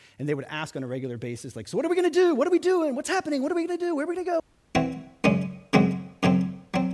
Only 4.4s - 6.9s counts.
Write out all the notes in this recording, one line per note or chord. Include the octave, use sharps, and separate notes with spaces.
E3 C4 F#4
F#2 C#3 G#3 C#4
F#2 C#3 G#3 C4 F#4
F#2 C#3 F#3 C4
F#3 C4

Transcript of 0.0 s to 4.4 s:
And they would ask on a regular basis, like, so what are we going to do? What are we doing? What's happening? What are we going to do? Where are we going to go?